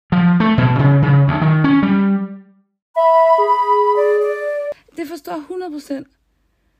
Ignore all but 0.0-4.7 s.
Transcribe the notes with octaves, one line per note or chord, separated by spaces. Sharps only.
F3
A3
B2
C#3
C#3
D2
D#3
C#4
G3
E5 B5
G#4
D5
D5